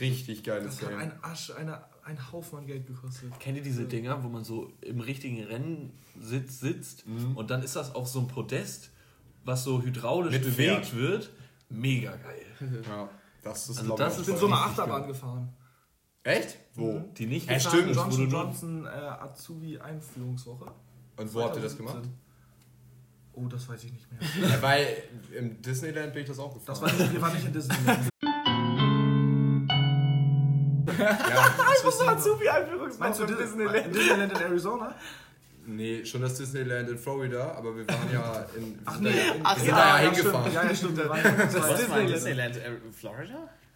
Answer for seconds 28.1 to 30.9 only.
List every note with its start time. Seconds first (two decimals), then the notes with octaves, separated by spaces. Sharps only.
28.23 D4 A5
28.46 D#2 A#2 C4 F#4 B5
28.76 C#2 C#3 G#3 A3 A4 C6
29.70 D#2 C#3 F#5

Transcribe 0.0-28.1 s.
Richtig geiles Das hat Game. ein Asch, eine, ein Haufen an Geld gekostet. Kennt ihr diese Dinger, wo man so im richtigen Rennsitz sitzt Mhm. und dann ist das auch so ein Podest, was so hydraulisch Mit bewegt Weg. wird? Mega geil. Ja, das ist, Also das ich, ist Ich bin so eine Achterbahn gefahren. Echt? Wo? Die nicht Ja, stimmt. Johnson Johnson äh, Azubi Einführungswoche. Und wo habt ihr das gemacht? 2017. Oh, das weiß ich nicht mehr. Ja, weil im Disneyland bin ich das auch gefahren. Das war nicht, wir waren nicht in Disneyland.